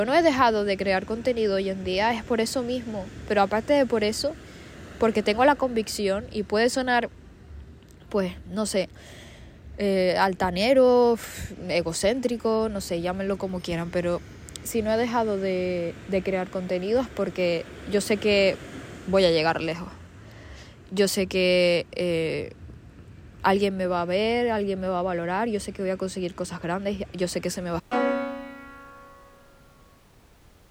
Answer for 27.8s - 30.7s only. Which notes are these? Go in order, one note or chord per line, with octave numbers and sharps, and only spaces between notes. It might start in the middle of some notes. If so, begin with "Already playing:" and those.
B3 C#4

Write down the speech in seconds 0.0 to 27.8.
no he dejado de crear contenido hoy en día es por eso mismo. Pero aparte de por eso, porque tengo la convicción y puede sonar, pues, no sé, eh, altanero, egocéntrico, no sé, llámenlo como quieran, pero si no he dejado de, crear contenidos porque yo sé que voy a llegar lejos. Yo sé que eh, alguien me va a ver, alguien me va a valorar, yo sé que voy a conseguir cosas grandes, yo sé que se me va a